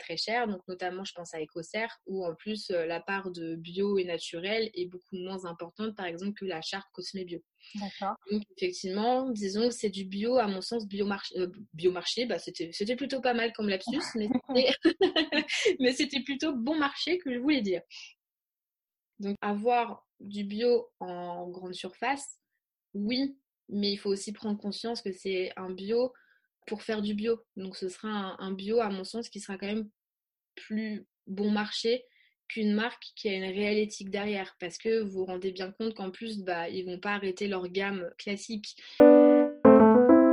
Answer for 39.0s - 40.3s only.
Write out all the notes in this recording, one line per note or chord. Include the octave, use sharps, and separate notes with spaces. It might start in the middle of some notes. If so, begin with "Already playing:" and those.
Already playing: B3 D4
A3 C4
A3
B3
C4 E4